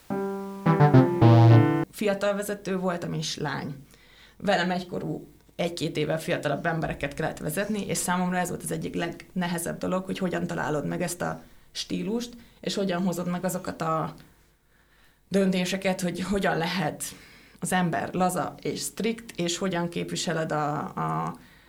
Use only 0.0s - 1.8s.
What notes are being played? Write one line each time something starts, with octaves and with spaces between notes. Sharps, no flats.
G3
E3 G3
D3
C3 F3
A#2 E3
D3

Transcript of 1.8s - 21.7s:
Fiatal vezető voltam, és lány. Velem egykorú egy-két éve fiatalabb embereket kellett vezetni, és számomra ez volt az egyik legnehezebb dolog, hogy hogyan találod meg ezt a stílust, és hogyan hozod meg azokat a döntéseket, hogy hogyan lehet az ember laza és strikt, és hogyan képviseled a, a,